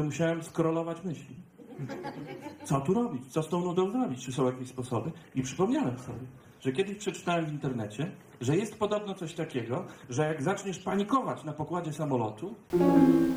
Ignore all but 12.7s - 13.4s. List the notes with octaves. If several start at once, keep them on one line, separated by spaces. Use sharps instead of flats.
F3
C#4
E3
C4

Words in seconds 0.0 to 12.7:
musiałem skrolować myśli. Co tu robić? Co z tą nudą zrobić? Czy są jakieś sposoby? I przypomniałem sobie, że kiedyś przeczytałem w internecie, że jest podobno coś takiego, że jak zaczniesz panikować na pokładzie samolotu,